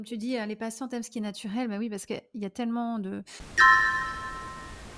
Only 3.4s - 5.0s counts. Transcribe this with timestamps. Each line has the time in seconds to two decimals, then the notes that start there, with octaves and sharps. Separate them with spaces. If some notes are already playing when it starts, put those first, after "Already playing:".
3.58 C6 E6 G6 A6 A#6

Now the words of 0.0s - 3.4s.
tu dis, heu, les patientes aiment ce qui est naturel, bah oui, parce qu'il y a tellement de